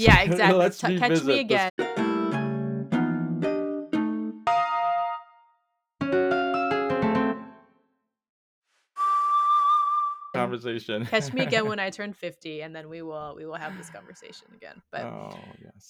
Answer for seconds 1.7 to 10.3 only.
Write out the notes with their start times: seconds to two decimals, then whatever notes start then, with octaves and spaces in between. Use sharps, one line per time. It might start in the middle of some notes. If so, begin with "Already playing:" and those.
1.79 F#4 A#4 F5
1.96 G3 A3 A#3 E4
2.31 C#3 G3 A3 G#5
2.92 E3 F3 A#3 B3 D#4 F4
3.42 D4 G4 D#5
3.93 A3 D#4
4.47 F5 A#5 D#6
6.01 C#4
6.12 F#4
6.31 F5
6.54 E6
6.71 G#4
6.90 C4
7.02 A3
7.15 C4
8.98 D6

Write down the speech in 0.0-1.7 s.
Yeah, exactly. Let's T- catch me again.